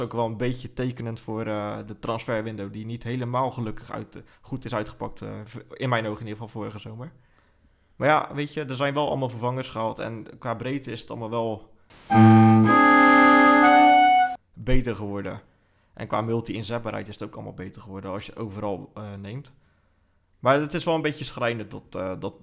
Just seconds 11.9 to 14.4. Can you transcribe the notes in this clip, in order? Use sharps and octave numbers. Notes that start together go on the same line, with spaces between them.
A2 G5
C4 D4 G#4
F#5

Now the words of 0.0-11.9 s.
ook wel een beetje tekenend voor uh, de transferwindow, die niet helemaal gelukkig uit, goed is uitgepakt. Uh, in mijn ogen in ieder geval vorige zomer. Maar ja, weet je, er zijn wel allemaal vervangers gehaald. En qua breedte is het allemaal wel